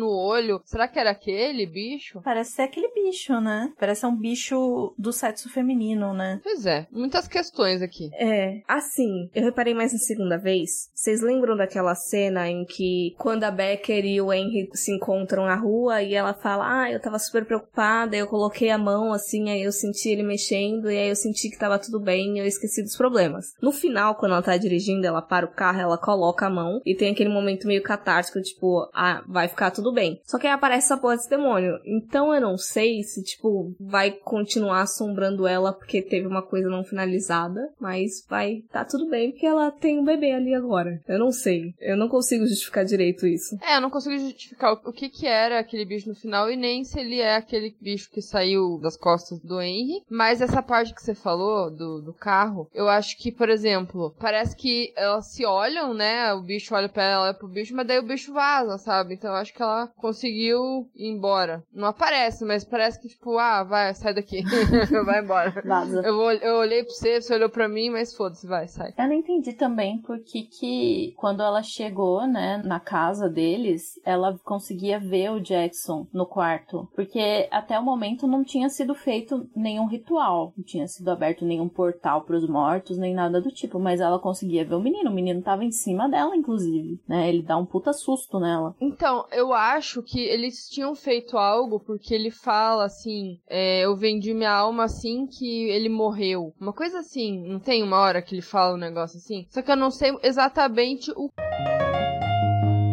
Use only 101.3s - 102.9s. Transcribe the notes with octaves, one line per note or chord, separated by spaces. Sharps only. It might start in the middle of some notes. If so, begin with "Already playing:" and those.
F2 D#5
F5
C#3
D#5
F2 C#5
F5
G#3
G#2 F5
G#2
G#2